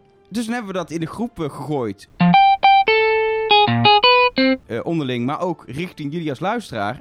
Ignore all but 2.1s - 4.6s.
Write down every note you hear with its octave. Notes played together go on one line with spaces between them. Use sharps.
F3
G5
G5
A4
G#4
A#2
G#4
B4
C4